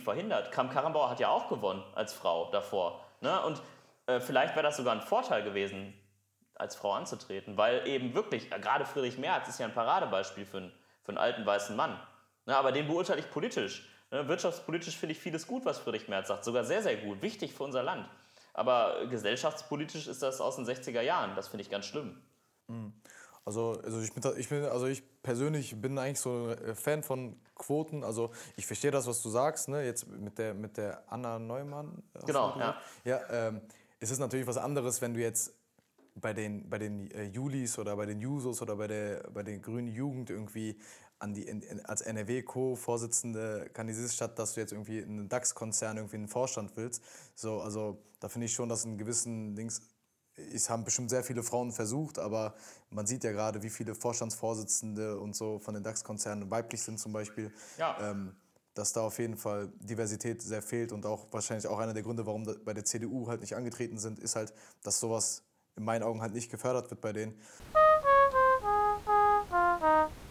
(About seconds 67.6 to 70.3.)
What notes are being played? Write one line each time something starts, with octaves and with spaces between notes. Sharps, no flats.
D#5
C#5
C5
G#4
G#4
F4
D#4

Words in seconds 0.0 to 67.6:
verhindert. Kram Karrenbauer hat ja auch gewonnen als Frau davor. Ne? Und äh, vielleicht wäre das sogar ein Vorteil gewesen, als Frau anzutreten, weil eben wirklich, gerade Friedrich Merz ist ja ein Paradebeispiel für einen, für einen alten weißen Mann. Ne, aber den beurteile ich politisch. Ne, wirtschaftspolitisch finde ich vieles gut, was Friedrich Merz sagt, sogar sehr, sehr gut, wichtig für unser Land. Aber gesellschaftspolitisch ist das aus den 60er Jahren, das finde ich ganz schlimm. Mhm. Also, also, ich bin, ich bin, also ich persönlich bin eigentlich so ein Fan von Quoten. Also ich verstehe das, was du sagst, ne? jetzt mit der, mit der Anna Neumann. Genau, ja. Ja, ähm, es ist natürlich was anderes, wenn du jetzt bei den, bei den äh, Julis oder bei den Jusos oder bei der, bei der Grünen Jugend irgendwie an die, in, als NRW-Co-Vorsitzende kandidierst, statt dass du jetzt irgendwie in einen DAX-Konzern irgendwie einen Vorstand willst. So, also da finde ich schon, dass in gewissen Dings, es haben bestimmt sehr viele Frauen versucht, aber man sieht ja gerade, wie viele Vorstandsvorsitzende und so von den DAX-Konzernen weiblich sind zum Beispiel. Ja. Ähm, dass da auf jeden Fall Diversität sehr fehlt und auch wahrscheinlich auch einer der Gründe, warum bei der CDU halt nicht angetreten sind, ist halt, dass sowas in meinen Augen halt nicht gefördert wird bei denen.